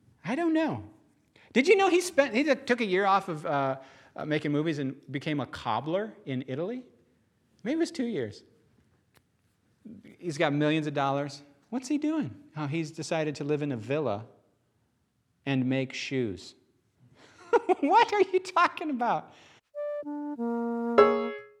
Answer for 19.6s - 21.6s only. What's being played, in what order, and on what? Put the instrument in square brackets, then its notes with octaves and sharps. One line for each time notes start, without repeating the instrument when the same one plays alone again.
[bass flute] D5
D4
A#3
[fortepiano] G#4 C#5 E6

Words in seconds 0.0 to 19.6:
I don't know. Did you know he spent he took a year off of uh, uh, making movies and became a cobbler in Italy? Maybe it was two years. He's got millions of dollars. What's he doing? Oh, he's decided to live in a villa and make shoes. what are you talking about?